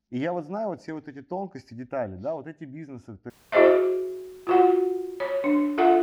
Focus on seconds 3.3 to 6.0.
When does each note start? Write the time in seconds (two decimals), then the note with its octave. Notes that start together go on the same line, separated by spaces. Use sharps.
3.52 E4 F#4 G#4 C5 D#5 E5
4.47 F4 F#4 F#5
5.20 C#5
5.44 D4
5.78 F4 A4 E5 F#5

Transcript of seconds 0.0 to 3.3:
И я вот знаю вот все вот эти тонкости, детали, да, вот эти бизнесы, то